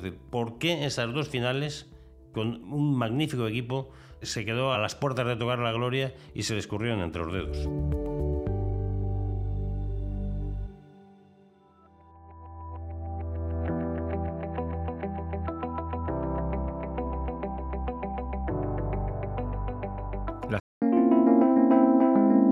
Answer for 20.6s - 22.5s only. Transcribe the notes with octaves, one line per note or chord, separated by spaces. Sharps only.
A#3 C#4
F4
C4 E4
C4 E4
A#3 C#4
C4 E4
A#3 C#4
C4 E4
C4 E4
G#3 C4
A#3 C#4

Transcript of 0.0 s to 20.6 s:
Es decir, ¿por qué esas dos finales, con un magnífico equipo, se quedó a las puertas de tocar la gloria y se le escurrieron entre los dedos? La